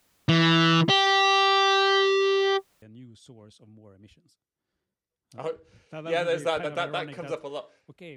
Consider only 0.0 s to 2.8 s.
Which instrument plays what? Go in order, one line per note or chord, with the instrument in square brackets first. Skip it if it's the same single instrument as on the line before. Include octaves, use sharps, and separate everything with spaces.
[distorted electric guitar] E3
G4